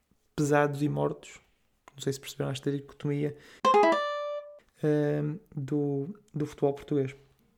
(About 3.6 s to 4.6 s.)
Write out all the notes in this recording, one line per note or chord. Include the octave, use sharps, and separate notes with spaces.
C5
G#4
E4
D5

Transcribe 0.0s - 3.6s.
pesados e mortos. Não sei se perceberam esta dicotomia